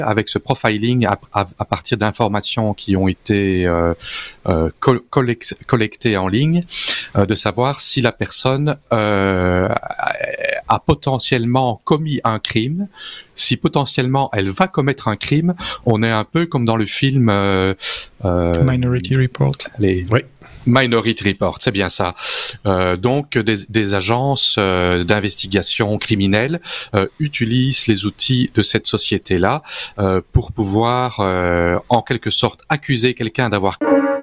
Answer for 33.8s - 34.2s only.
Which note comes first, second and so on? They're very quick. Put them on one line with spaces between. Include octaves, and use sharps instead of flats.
D4 A#4 C#4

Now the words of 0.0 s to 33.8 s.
avec ce profiling à, partir d'informations qui ont été collectées en ligne, de savoir si la personne a potentiellement commis un crime si potentiellement elle va commettre un crime, on est un peu comme dans le film euh, euh, Minority Report. Les, oui. Minority Report, c'est bien ça. Euh, donc des, des agences euh, d'investigation criminelle euh, utilisent les outils de cette société-là euh, pour pouvoir en quelque sorte accuser quelqu'un d'avoir